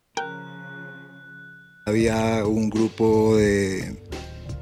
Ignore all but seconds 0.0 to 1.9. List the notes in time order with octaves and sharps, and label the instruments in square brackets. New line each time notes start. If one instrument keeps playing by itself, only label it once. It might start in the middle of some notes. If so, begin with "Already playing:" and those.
[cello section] C#3 F3 [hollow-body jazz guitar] A#4 [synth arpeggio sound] G5 [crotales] F#6